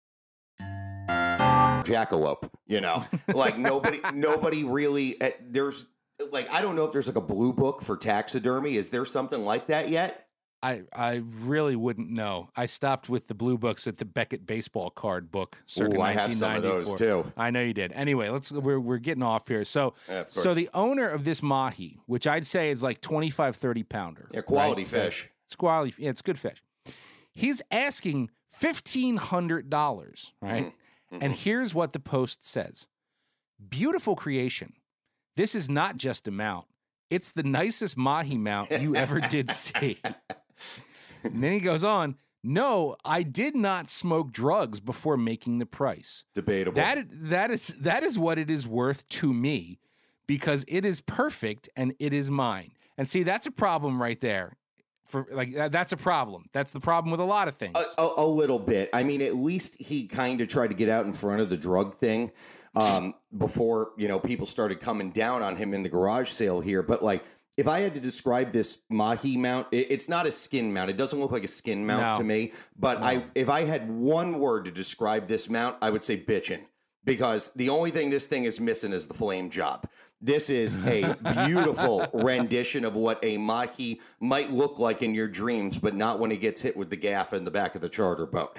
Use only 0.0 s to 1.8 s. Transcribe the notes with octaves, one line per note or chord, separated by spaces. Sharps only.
G2
F2 F5
E2 C3 G#3 D4 G4 C5 G5 C6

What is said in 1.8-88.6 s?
jackalope you know? Like nobody nobody really uh, there's like i don't know if there's like a blue book for taxidermy. Is there something like that yet I I really wouldn't know. I stopped with the blue books at the Beckett baseball card book. Ooh, I have some of those too. I know you did. Anyway, let's we're we're getting off here. So Yeah, of so the owner of this mahi, which I'd say is like 25 30 pounder. Yeah, quality right? fish. It's quality. Yeah, it's good fish. He's asking fifteen hundred dollars, right? Mm-hmm. And here's what the post says: Beautiful creation. This is not just a mount; it's the nicest mahi mount you ever did see. And then he goes on. No, I did not smoke drugs before making the price. debatable That that is that is what it is worth to me because it is perfect and it is mine. And see, that's a problem right there. For like that's a problem. That's the problem with a lot of things. a, a, a little bit. I mean, at least he kind of tried to get out in front of the drug thing um, before you know people started coming down on him in the garage sale here. But like, if I had to describe this mahi mount, it, it's not a skin mount. It doesn't look like a skin mount No. to me. But I, if I had one word to describe this mount, I would say bitchin'. Because the only thing this thing is missing is the flame job. This is a beautiful rendition of what a mahi might look like in your dreams, but not when it gets hit with the gaff in the back of the charter boat.